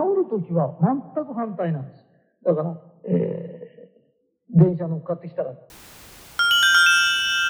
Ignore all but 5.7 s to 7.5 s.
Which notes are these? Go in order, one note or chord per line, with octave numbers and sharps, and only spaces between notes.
F6
F#7
G6
F6
E7